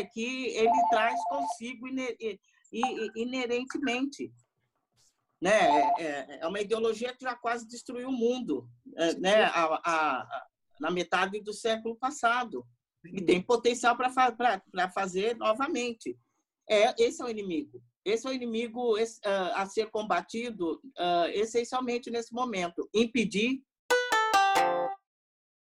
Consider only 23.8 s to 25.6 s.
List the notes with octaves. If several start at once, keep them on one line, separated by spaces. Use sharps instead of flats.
B4
A4
G4
D3 F3 C4